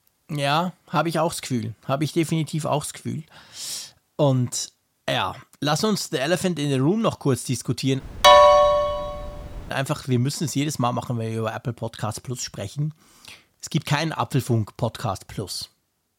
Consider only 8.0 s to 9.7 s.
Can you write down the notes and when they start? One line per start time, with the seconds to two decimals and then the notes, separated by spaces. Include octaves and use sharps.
8.24 D5 F#5 B5 C#6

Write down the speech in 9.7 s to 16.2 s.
Einfach, wir müssen es jedes Mal machen, wenn wir über Apple Podcast Plus sprechen. Es gibt keinen Apfelfunk Podcast Plus.